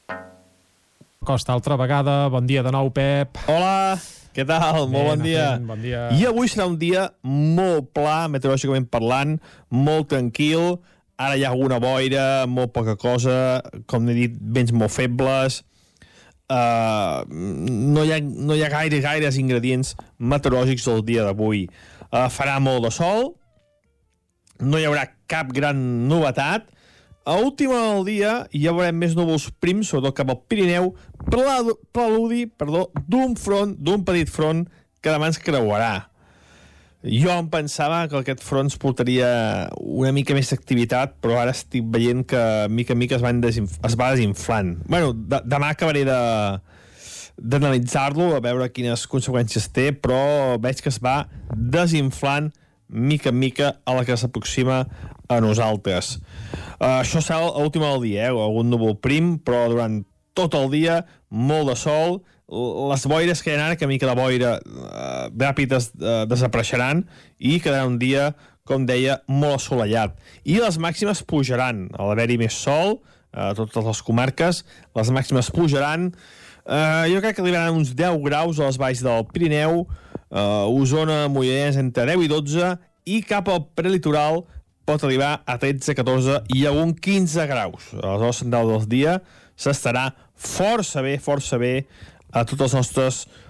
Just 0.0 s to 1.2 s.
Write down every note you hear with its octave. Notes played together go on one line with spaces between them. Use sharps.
F#2 G#3 C4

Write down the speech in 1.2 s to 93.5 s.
Acosta altra vegada. Bon dia de nou, Pep. Hola, què tal? Bé, molt bon dia. Fent, bon dia. I avui serà un dia molt pla, meteorològicament parlant, molt tranquil. Ara hi ha alguna boira, molt poca cosa, com he dit, vents molt febles. Uh, no, hi ha, no hi ha gaire, gaires ingredients meteorològics del dia d'avui. Uh, farà molt de sol, no hi haurà cap gran novetat, a última del dia ja veurem més núvols prims, sobretot cap al Pirineu, preludi, d'un front, d'un petit front que demà ens creuarà. Jo em pensava que aquest front portaria una mica més d'activitat, però ara estic veient que mica en mica es, van es va desinflant. bueno, de demà acabaré de d'analitzar-lo, a veure quines conseqüències té, però veig que es va desinflant mica en mica a la que s'aproxima a nosaltres. Uh, això serà l'última del dia, eh? algun núvol prim, però durant tot el dia, molt de sol, les boires que hi ha ara, que mica de boira uh, ràpid des, uh, desapareixeran i quedarà un dia, com deia, molt assolellat. I les màximes pujaran, a l'haver-hi més sol, a totes les comarques, les màximes pujaran, Uh, jo crec que arribaran uns 10 graus a les valls del Pirineu, uh, Osona, Moianès entre 10 i 12 i cap al prelitoral pot arribar a 13, 14 i algun 15 graus. A les hores centrals del dia s'estarà força bé, força bé a totes les nostres